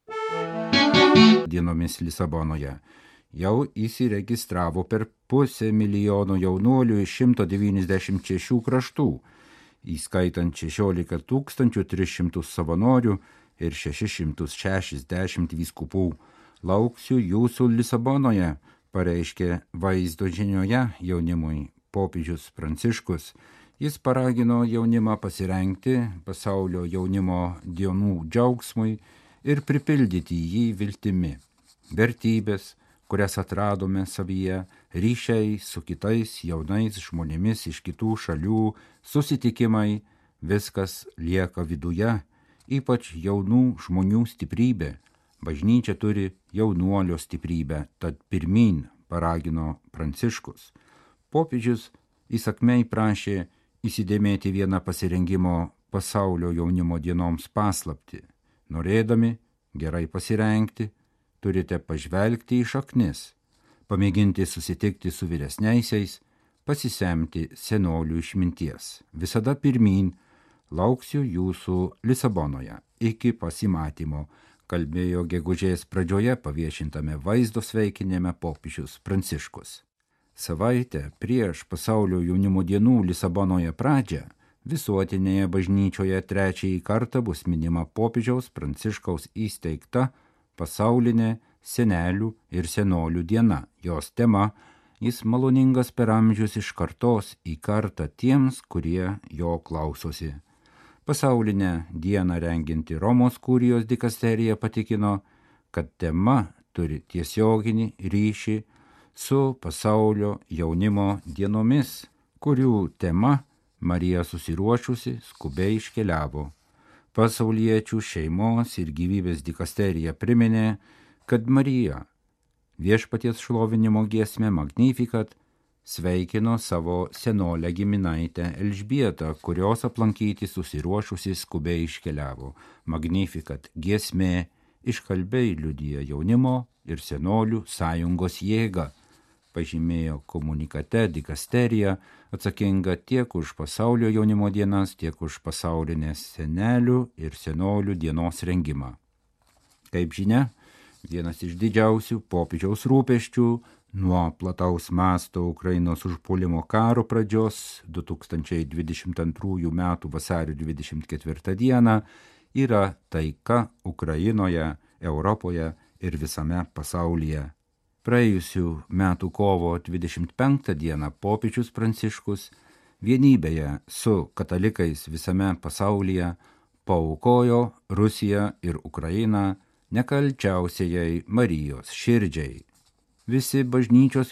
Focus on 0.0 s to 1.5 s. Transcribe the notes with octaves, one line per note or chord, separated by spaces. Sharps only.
A4
E3
A3
C#4 D4
C#4 F#4
E3 A3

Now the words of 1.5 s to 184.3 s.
dienomis Lisabonoje jau įsiregistravo per pusę milijono jaunuolių iš 196 kraštų, įskaitant 16 300 savanorių ir 660 vyskupų. Lauksiu jūsų Lisabonoje, pareiškė vaizdo žinioje jaunimui popiežius Pranciškus. Jis paragino jaunimą pasirengti pasaulio jaunimo dienų džiaugsmui ir pripildyti jį viltimi. Vertybės, kurias atradome savyje, ryšiai su kitais jaunais žmonėmis iš kitų šalių, susitikimai, viskas lieka viduje, ypač jaunų žmonių stiprybė. Bažnyčia turi jaunuolio stiprybę, tad pirmin paragino Pranciškus. Popiežius įsakmei prašė įsidėmėti vieną pasirengimo pasaulio jaunimo dienoms paslapti. Norėdami gerai pasirengti, turite pažvelgti į šaknis, pamėginti susitikti su vyresniaisiais, pasisemti senolių išminties. Visada pirmin, lauksiu jūsų Lisabonoje. Iki pasimatymo, kalbėjo gegužės pradžioje paviešintame vaizdo sveikinėme popiežius Pranciškus. Savaitę prieš pasaulio jaunimo dienų Lisabonoje pradžią visuotinėje bažnyčioje trečiąjį kartą bus minima popiežiaus Pranciškaus įsteigta pasaulinė senelių ir senolių diena. Jos tema- jis maloningas per amžius iš kartos į kartą tiems, kurie jo klausosi. Pasaulinę dieną renginti Romos kurijos dikasterija patikino, kad tema turi tiesioginį ryšį su pasaulio jaunimo dienomis, kurių tema Marija susiruošusi skubiai iškeliavo pasauliečių šeimos ir gyvybės dikasterija priminė, kad Marija viešpaties šlovinimo giesmė Magnificat sveikino savo senolę giminaitę Elžbietą, kurios aplankyti susiruošusi skubiai iškeliavo. Magnificat giesmė iškalbiai liudyja jaunimo ir senolių sąjungos jėgą pažymėjo komunikate dikasterija atsakinga tiek už pasaulio jaunimo dienas, tiek už pasaulinės senelių ir senolių dienos rengimą. Kaip žinia, vienas iš didžiausių popiežiaus rūpeščių nuo plataus masto Ukrainos užpuolimo karo pradžios 2022 m. vasario 24 d. yra taika Ukrainoje, Europoje ir visame pasaulyje. Praėjusių metų kovo 25 dieną popiežius Pranciškus vienybėje su katalikais visame pasaulyje paukojo Rusiją ir Ukrainą nekalčiausiai Marijos širdžiai. Visi bažnyčios